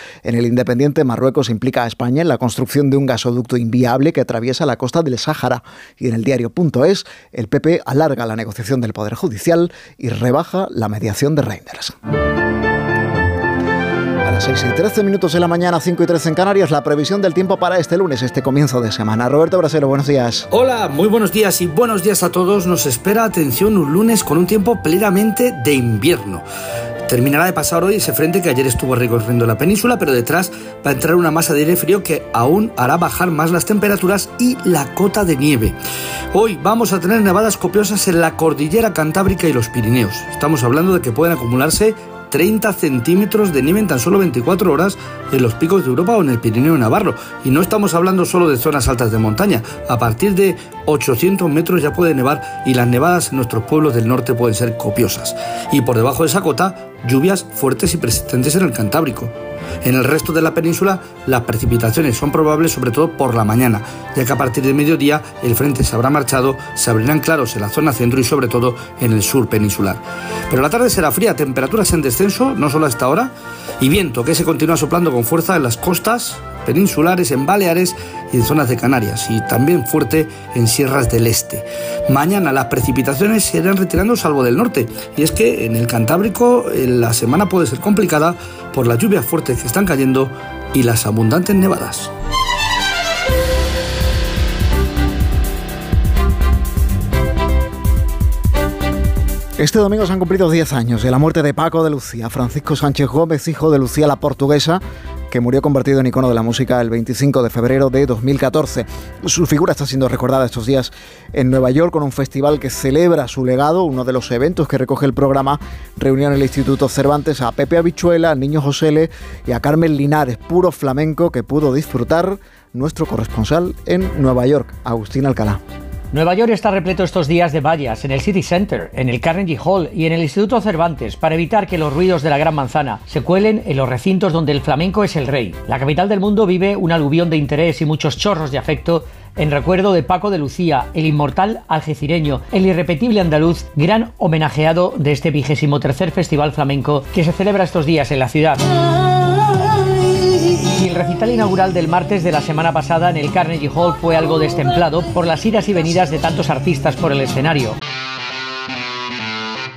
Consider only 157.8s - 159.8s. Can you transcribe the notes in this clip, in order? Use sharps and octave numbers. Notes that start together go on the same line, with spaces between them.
D3
C3
B2
C3
C3
B2
B2
A2
C3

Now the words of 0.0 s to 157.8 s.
En el Independiente, Marruecos implica a España en la construcción construcción de un gasoducto inviable que atraviesa la costa del Sáhara. Y en el diario.es, el PP alarga la negociación del Poder Judicial y rebaja la mediación de Reinders. A las 6 y 13 minutos de la mañana, 5 y 13 en Canarias, la previsión del tiempo para este lunes, este comienzo de semana. Roberto Brasero, buenos días. Hola, muy buenos días y buenos días a todos. Nos espera, atención, un lunes con un tiempo plenamente de invierno. Terminará de pasar hoy ese frente que ayer estuvo recorriendo la península, pero detrás va a entrar una masa de aire frío que aún hará bajar más las temperaturas y la cota de nieve. Hoy vamos a tener nevadas copiosas en la cordillera cantábrica y los Pirineos. Estamos hablando de que pueden acumularse 30 centímetros de nieve en tan solo 24 horas en los picos de Europa o en el Pirineo Navarro. Y no estamos hablando solo de zonas altas de montaña. A partir de 800 metros ya puede nevar y las nevadas en nuestros pueblos del norte pueden ser copiosas. Y por debajo de esa cota, lluvias fuertes y persistentes en el Cantábrico. En el resto de la península, las precipitaciones son probables sobre todo por la mañana, ya que a partir de mediodía el frente se habrá marchado, se abrirán claros en la zona centro y sobre todo en el sur peninsular. Pero la tarde será fría, temperaturas en descenso, no solo hasta ahora, y viento que se continúa soplando con fuerza en las costas, peninsulares, en Baleares en zonas de Canarias, y también fuerte en sierras del este. Mañana las precipitaciones se irán retirando salvo del norte, y es que en el Cantábrico eh, la semana puede ser complicada por las lluvias fuertes que están cayendo y las abundantes nevadas. Este domingo se han cumplido 10 años de la muerte de Paco de Lucía, Francisco Sánchez Gómez, hijo de Lucía la Portuguesa, que murió convertido en icono de la música el 25 de febrero de 2014. Su figura está siendo recordada estos días en Nueva York con un festival que celebra su legado. Uno de los eventos que recoge el programa reunió en el Instituto Cervantes a Pepe Habichuela, al niño Josele y a Carmen Linares, puro flamenco que pudo disfrutar nuestro corresponsal en Nueva York, Agustín Alcalá. Nueva York está repleto estos días de vallas en el City Center, en el Carnegie Hall y en el Instituto Cervantes para evitar que los ruidos de la Gran Manzana se cuelen en los recintos donde el flamenco es el rey. La capital del mundo vive un aluvión de interés y muchos chorros de afecto en recuerdo de Paco de Lucía, el inmortal algecireño, el irrepetible andaluz, gran homenajeado de este vigésimo tercer Festival Flamenco que se celebra estos días en la ciudad. Y el recital inaugural del martes de la semana pasada en el Carnegie Hall fue algo destemplado por las idas y venidas de tantos artistas por el escenario.